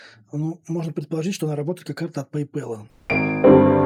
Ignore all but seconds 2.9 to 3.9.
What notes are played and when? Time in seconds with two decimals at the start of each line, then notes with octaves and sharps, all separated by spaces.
3.10 G#1 D7
3.44 G2 D3 G3 C4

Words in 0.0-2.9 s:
Но можно предположить, что она работает как карта от PayPal.